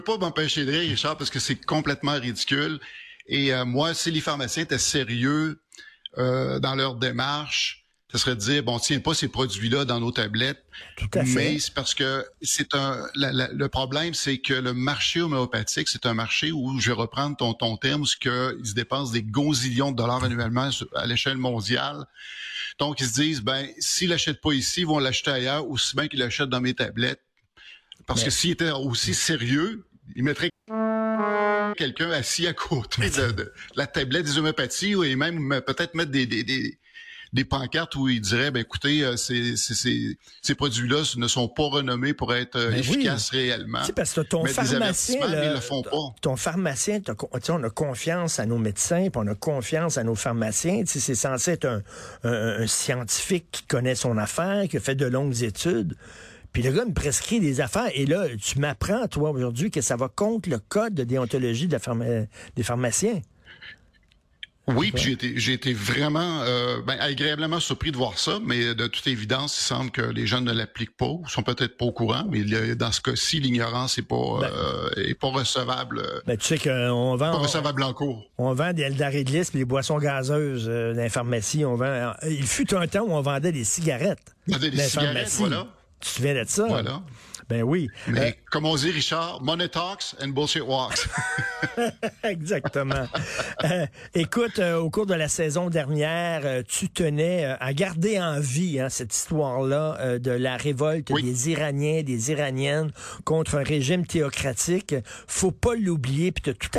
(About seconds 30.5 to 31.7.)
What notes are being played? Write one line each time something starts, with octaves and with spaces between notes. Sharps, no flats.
A3
G#3